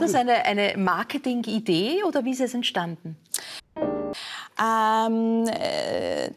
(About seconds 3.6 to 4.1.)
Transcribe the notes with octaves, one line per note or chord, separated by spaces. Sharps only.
D#4
D#2 D#3 G#3 D4